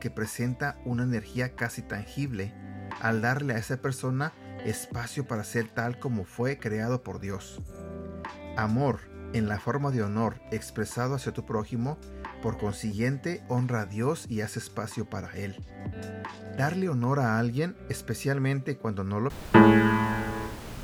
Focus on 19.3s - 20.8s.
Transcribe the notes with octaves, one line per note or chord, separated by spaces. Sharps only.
A2 G#3